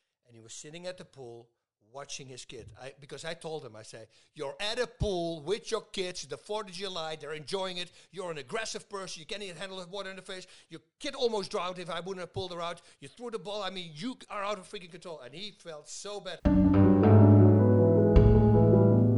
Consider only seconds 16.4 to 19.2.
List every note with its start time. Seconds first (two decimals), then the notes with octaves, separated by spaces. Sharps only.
16.45 F#2 D4
16.65 D4
16.73 G2
16.83 F#3
17.02 G#2 A3
17.21 D4
17.40 F#3
17.59 B3
17.78 E3
17.97 G#3
18.16 A2 G#3
18.35 G#3
18.54 E3
18.73 G3
18.91 B2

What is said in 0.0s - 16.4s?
and he was sitting at the pool watching his kid. I, because I told him, I say, you're at a pool with your kids. The Fourth of July, they're enjoying it. You're an aggressive person. You can't even handle the water in the face. Your kid almost drowned if I wouldn't have pulled her out. You threw the ball. I mean, you are out of freaking control. And he felt so bad.